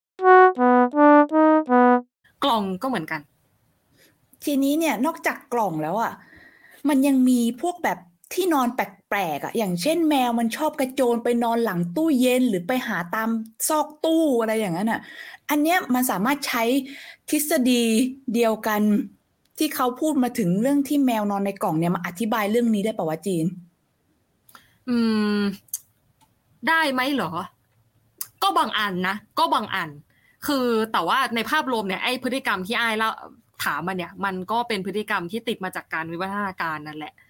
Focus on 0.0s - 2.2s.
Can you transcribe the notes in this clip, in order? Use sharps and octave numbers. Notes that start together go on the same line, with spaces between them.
F#4
B3
D4
D#4
B3